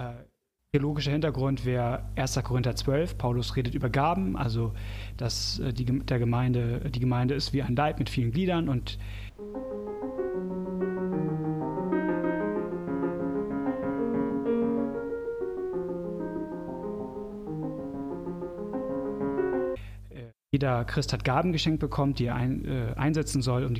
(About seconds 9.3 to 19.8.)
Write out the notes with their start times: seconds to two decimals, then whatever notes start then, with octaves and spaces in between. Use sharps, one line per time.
9.38 G#3
9.55 C4
9.71 G#3
9.87 G#4
10.02 C4
10.18 F#4
10.34 F#3
10.50 F#3
10.65 F#3
10.81 F#4
10.97 F#3
11.12 D#3
11.28 D#3
11.44 D#3
11.61 C3
11.76 F#3
11.92 D#4
12.08 F3
12.24 D#4
12.40 G#3
12.56 F3
12.71 F3
12.87 C#3
13.02 F3
13.19 C#3
13.35 G#3
13.50 C#3
13.66 C4
13.83 C#3
13.98 A#3
14.14 C#3
14.30 C#3
14.46 A#3
14.62 C#3
14.77 C#4
14.94 A#4
15.09 A#4
15.25 A#4
15.41 F#4
15.57 F#4
15.73 F3
15.88 F3
16.04 G#3
16.20 D#4
16.36 D#4
16.52 F3
16.68 C3
16.83 G#3
16.99 C3
17.15 G#3
17.31 G#3
17.47 D#3
17.63 C4
17.78 C#3
17.94 C#3
18.11 F3
18.26 F3
18.41 F3
18.58 G#3
18.73 C4
18.89 C#3
19.05 G#3
19.20 C#3
19.37 F#4
19.53 C4